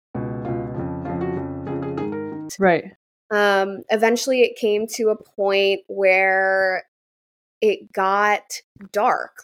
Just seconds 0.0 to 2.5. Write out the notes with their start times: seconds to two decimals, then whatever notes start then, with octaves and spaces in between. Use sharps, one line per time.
0.14 C#2 B2
0.45 C#2 B2 F4
0.74 F2 C#3 F3
1.05 F2 C#3 F3 F4
1.21 F#4
1.36 F2 C#3 F3
1.66 F2 C#3 F3 G#4
1.82 G#4
1.97 G#2 D#3 G#4
2.12 A#4
2.32 D#3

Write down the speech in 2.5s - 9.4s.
right. Um, eventually it came to a point where it got dark.